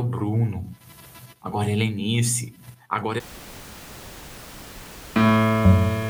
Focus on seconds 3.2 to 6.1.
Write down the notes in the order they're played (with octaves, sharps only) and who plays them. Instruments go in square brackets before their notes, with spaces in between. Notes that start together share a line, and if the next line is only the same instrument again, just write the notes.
[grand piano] A2
[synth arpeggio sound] F#2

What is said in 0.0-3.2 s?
Bruno, agora é Lenice, agora